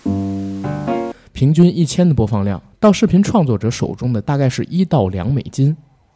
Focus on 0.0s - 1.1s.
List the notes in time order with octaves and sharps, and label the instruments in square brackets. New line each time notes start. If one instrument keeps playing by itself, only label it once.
[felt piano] G2
[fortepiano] D2
A#3 C#4 F4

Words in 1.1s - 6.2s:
平均一千的播放量，到视频创作者手中的大概是一到两美金。